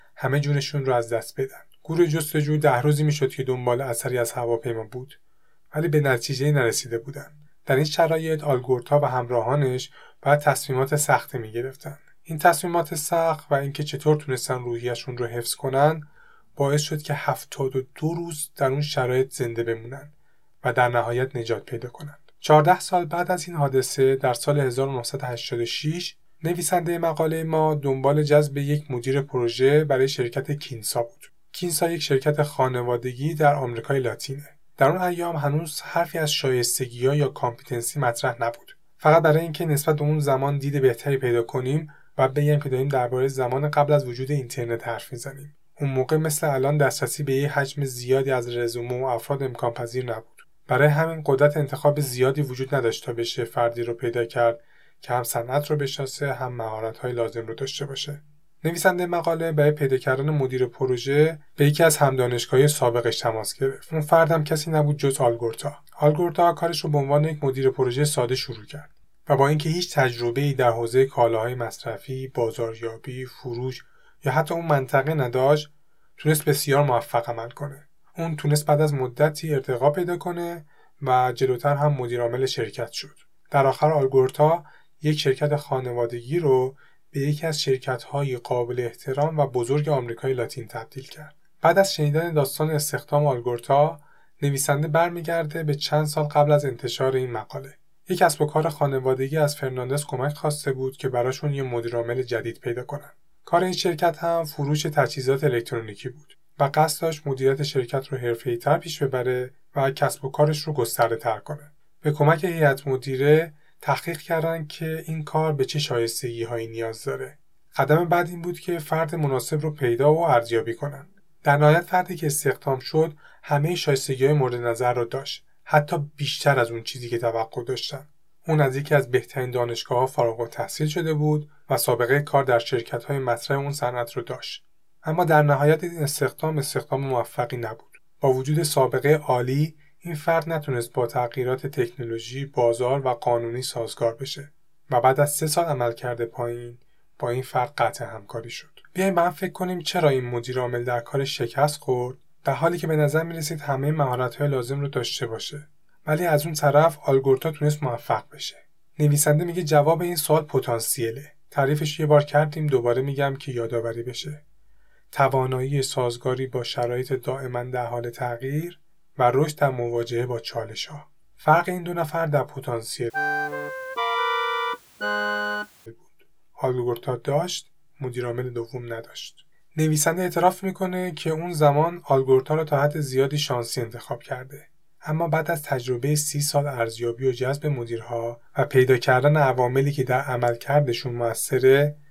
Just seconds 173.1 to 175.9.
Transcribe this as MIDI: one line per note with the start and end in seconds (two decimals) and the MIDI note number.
173.14 173.68 50
173.14 173.47 79
173.51 173.96 72
173.97 174.73 70
173.97 174.17 77
173.97 174.73 83
173.97 174.73 86
174.17 174.74 71
175.01 175.62 56
175.01 175.54 72
175.01 175.62 90